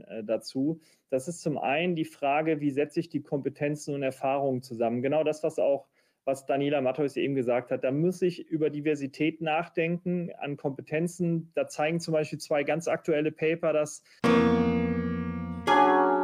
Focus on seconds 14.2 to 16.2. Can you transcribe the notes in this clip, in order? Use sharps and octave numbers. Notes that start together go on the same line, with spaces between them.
F2 E3 A#3 B3 C#6
F#3 C#4 D4 G#4 G#5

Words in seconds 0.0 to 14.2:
äh, dazu. Das ist zum einen die Frage, wie setze ich die Kompetenzen und Erfahrungen zusammen? Genau das, was auch was Daniela Matthäus eben gesagt hat. Da muss ich über Diversität nachdenken an Kompetenzen. Da zeigen zum Beispiel zwei ganz aktuelle Paper, dass